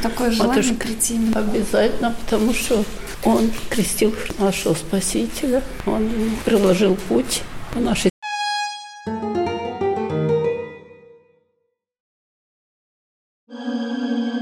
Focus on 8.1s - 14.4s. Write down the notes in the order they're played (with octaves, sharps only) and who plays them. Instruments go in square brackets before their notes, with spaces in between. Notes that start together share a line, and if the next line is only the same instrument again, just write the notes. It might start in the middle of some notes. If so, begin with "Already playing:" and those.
[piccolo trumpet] G#5
[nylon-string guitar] A3
G#4
F4
A#4
B3
G4
A3
D#3
A#4
B4
[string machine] A#3 B3 C#4 G6 G#6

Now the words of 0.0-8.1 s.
такое желание Матушка, прийти. Обязательно, потому что он крестил нашего Спасителя, он приложил путь в наши